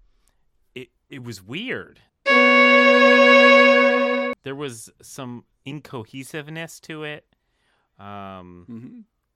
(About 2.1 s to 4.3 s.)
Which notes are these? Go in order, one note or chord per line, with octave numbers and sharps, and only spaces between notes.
B3 C#5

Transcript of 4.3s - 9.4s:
There was some incohesiveness to it. Um,